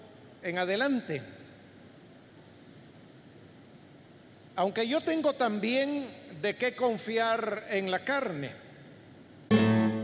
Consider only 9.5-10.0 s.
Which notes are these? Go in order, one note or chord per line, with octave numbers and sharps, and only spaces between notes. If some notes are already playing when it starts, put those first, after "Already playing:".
A2 F#3 G#3 A3